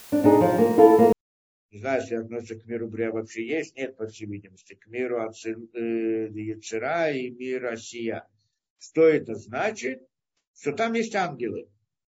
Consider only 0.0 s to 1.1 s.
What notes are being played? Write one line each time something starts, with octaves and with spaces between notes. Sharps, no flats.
D4
D4 D#4 G#4
F3
A#3
E4 F4 A4
A#3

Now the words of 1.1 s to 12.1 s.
не знаю, если относится к миру Брия вообще есть, нет, по всей видимости, к миру э, Яцера и миру Осия. Что это значит? Что там есть ангелы.